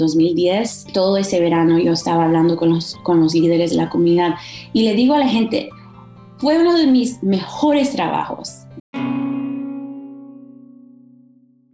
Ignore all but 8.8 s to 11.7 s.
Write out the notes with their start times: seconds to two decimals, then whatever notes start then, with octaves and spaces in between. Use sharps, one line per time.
8.94 C3 B3 C#4